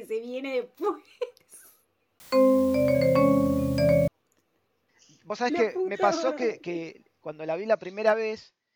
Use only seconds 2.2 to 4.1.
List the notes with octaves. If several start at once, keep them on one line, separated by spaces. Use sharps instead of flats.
G#3 C4 C5
E2
C3 D5
C#5
E3
C5
G#3 C#4 C#5
E2
C3
E3 D5
C#5